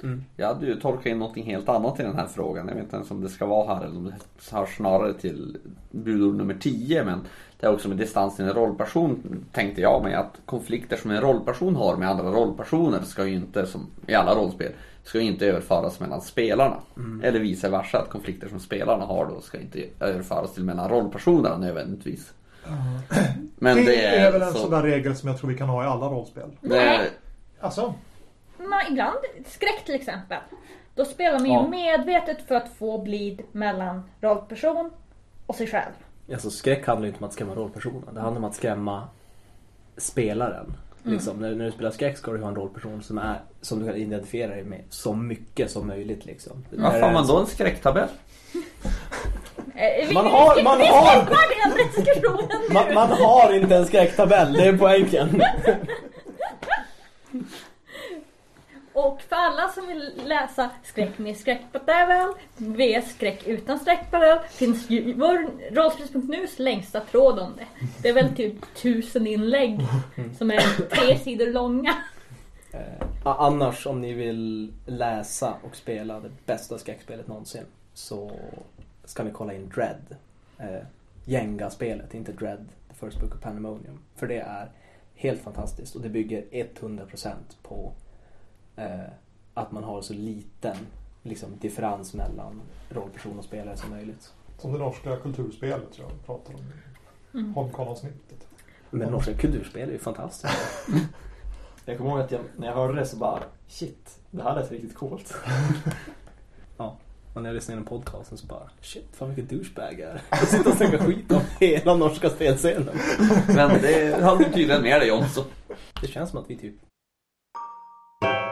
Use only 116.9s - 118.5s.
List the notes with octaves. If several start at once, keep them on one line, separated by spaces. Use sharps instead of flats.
A#5 D6
G4 C5 C#5 E5 G5 A#5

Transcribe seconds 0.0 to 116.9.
Jag hade ju tolkat in någonting helt annat i den här frågan. Jag vet inte ens om det ska vara här eller om det hör snarare till budord nummer 10. Men det är också med distans till en rollperson tänkte jag mig att konflikter som en rollperson har med andra rollpersoner ska ju inte, som i alla rollspel, ska ju inte överföras mellan spelarna. Eller vice versa, att konflikter som spelarna har då ska inte överföras till mellan rollpersonerna nödvändigtvis. Men det, det är, väl en så- sån där regel som jag tror vi kan ha i alla rollspel. det, Alltså, Men ibland, skräck till exempel. Då spelar man ju Ja. medvetet för att få blid mellan rollperson och sig själv. Alltså skräck handlar ju inte om att skrämma rollpersonen. Det handlar om att skrämma spelaren. Liksom, när, när du spelar skräck ska du ha en rollperson som, är, som du kan identifiera dig med så mycket som möjligt. Liksom. Där får är man då en skräcktabell? Eh, vi- Man har- man vi har- den. Man, man har inte en skräcktabell, det är poängen. Och för alla som vill läsa Skräck med skräcktabell, vs Skräck utan skräcktabell, finns ju vår rollspels.nus längsta tråd om det. Det är väl typ tusen inlägg som är tre sidor långa. Eh, annars om ni vill läsa och spela det bästa skräckspelet någonsin så ska ni kolla in Dread. Eh, Jenga-spelet, inte Dread, The First Book of Pandemonium. För det är helt fantastiskt och det bygger 100% på eh, att man har så liten liksom, differens mellan rollperson och spelare som möjligt. som det norska kulturspelet tror jag vi pratar om i Holmkarl-avsnittet. Men norska kulturspel är ju fantastiskt. Jag kommer ihåg att jag, när jag hörde det så bara shit, det här lät riktigt coolt. Ja. Och när jag lyssnar igenom podcasten så bara shit, fan vilken douchebag jag är. Jag sitter och snackar skit om hela norska spelscenen. Men det hade du tydligen med dig också. Det känns som att vi typ